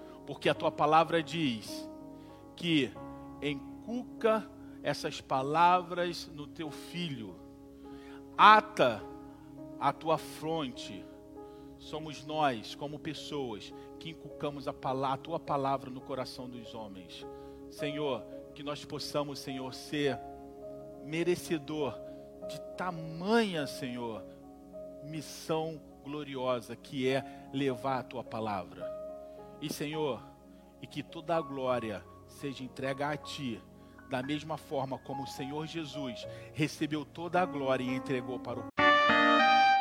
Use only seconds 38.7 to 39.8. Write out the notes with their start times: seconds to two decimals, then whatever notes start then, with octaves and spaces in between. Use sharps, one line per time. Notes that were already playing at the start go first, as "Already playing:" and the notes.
38.79 D4 F#4 D5
39.09 A#3 D4 D#5
39.40 G5